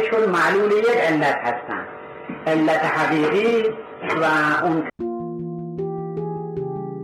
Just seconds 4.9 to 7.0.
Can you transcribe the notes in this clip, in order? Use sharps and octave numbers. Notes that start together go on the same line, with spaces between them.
A#3 F4
E3
E3
E3
E3 G4
E3
E3 G#4
E3
C#3 G4
G3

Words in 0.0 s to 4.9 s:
چون معلول یک علت هستند علت حقیقی و اون